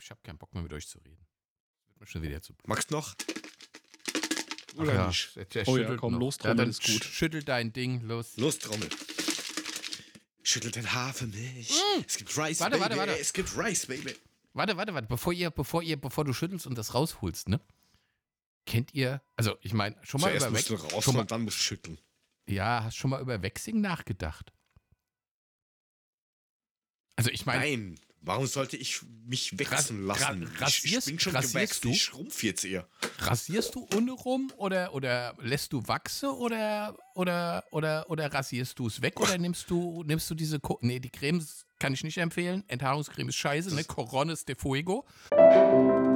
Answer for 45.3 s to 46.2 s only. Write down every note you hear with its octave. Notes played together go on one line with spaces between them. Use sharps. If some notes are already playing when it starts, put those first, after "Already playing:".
D5
F2 E5
G3
C3
C4